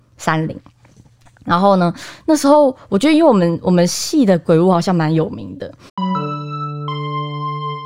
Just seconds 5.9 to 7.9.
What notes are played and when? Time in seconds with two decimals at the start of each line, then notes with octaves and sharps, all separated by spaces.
5.97 F#3 B5
6.15 D3 E6
6.88 C6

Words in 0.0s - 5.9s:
山林。然后呢，那时候我觉得，因为我们我们系的鬼屋好像蛮有名的，